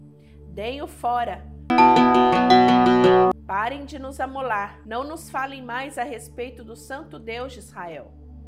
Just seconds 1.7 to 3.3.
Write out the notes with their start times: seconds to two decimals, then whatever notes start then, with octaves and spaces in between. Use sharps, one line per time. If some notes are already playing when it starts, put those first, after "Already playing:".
Already playing: B3 E4
1.78 B2 A5
1.96 B3 E4
2.14 B2
2.32 F#3 B3
2.50 B2 F#5
2.68 F#3 B3
2.86 B2
3.04 F#3 B3